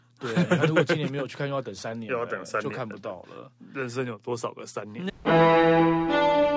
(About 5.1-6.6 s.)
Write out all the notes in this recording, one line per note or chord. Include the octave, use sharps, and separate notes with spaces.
E3
D4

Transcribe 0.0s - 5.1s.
对，他如果今年没有去看，又要等三年，又要等三年，就看不到了。人生有多少个三年？